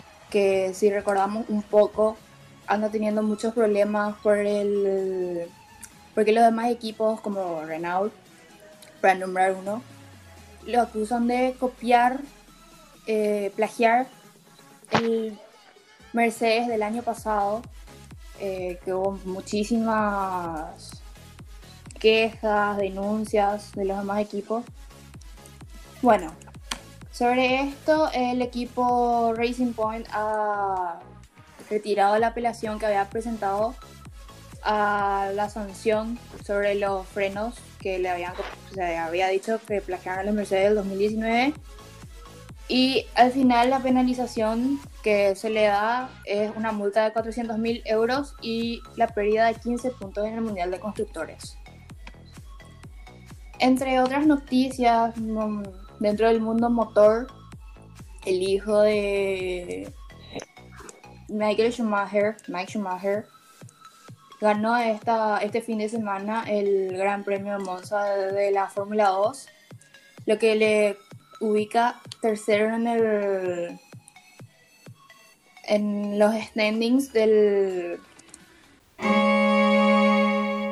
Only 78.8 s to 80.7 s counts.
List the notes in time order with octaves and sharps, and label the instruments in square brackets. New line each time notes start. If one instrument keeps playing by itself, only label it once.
[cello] G#3 C#5